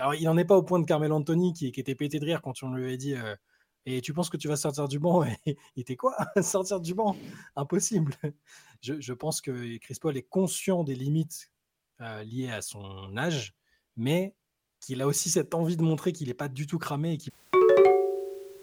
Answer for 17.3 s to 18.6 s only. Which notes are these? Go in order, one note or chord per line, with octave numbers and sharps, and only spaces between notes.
F#4
A4
C#5
G4
F#5